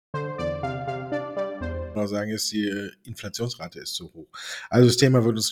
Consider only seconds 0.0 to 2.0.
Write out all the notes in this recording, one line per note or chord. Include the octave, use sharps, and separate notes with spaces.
D3 C5
E2 D5
C3 F5
C3 F5
D4 D5
G3 D5
E2 C5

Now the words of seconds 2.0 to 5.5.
noch sagen, ist die äh, Inflationsrate ist zu hoch. Also das Thema wird uns